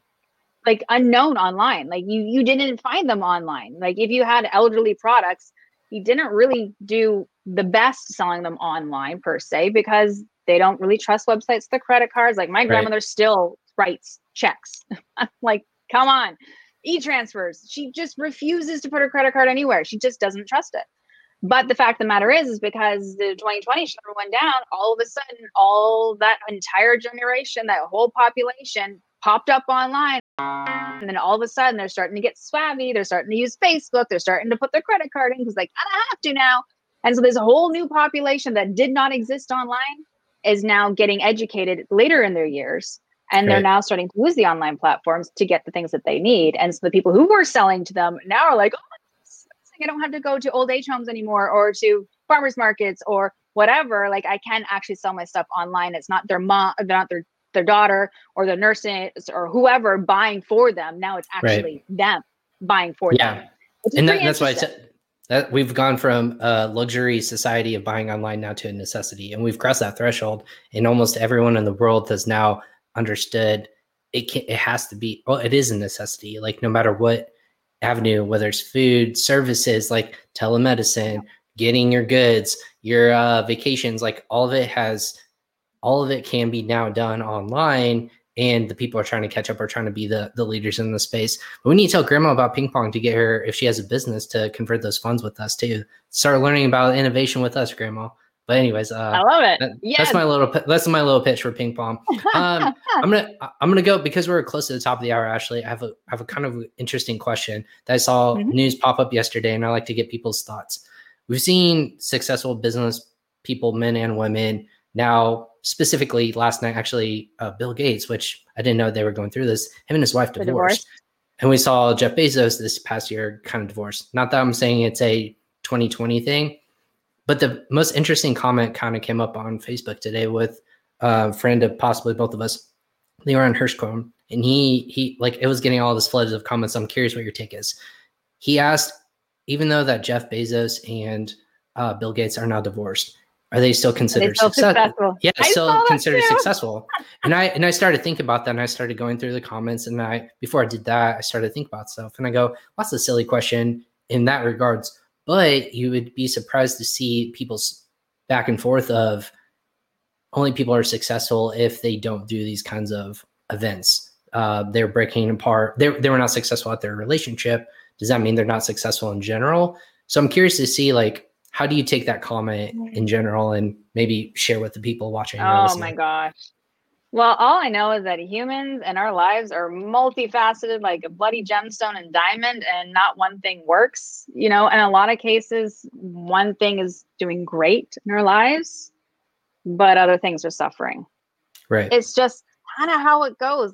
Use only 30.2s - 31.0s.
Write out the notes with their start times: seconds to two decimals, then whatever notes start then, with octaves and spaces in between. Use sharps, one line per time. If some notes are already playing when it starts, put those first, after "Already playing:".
30.39 C#3
30.66 C4